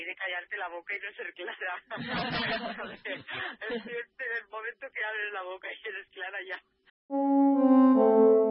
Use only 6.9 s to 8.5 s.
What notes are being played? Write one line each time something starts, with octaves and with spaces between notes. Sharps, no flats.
C#4
C4
A3